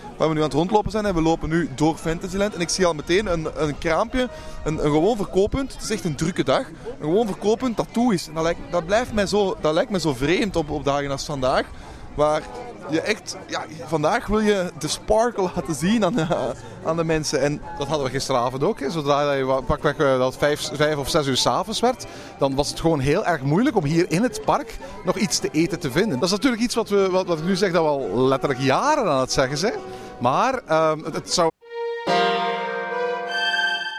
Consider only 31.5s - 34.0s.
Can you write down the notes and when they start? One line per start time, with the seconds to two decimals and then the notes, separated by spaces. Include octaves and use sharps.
31.67 A#4
32.07 F3 G3 A#3
32.90 B4
33.28 A5 G6